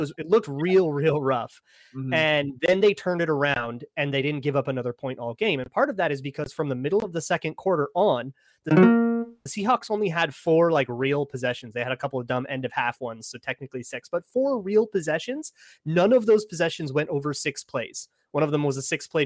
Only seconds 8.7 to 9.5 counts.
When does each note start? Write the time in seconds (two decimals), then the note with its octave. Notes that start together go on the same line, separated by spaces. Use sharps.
8.71 D#3
8.77 F#3
8.83 A#3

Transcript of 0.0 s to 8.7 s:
It was it looked real, real rough. Mm-hmm. And then they turned it around and they didn't give up another point all game. And part of that is because from the middle of the second quarter on, the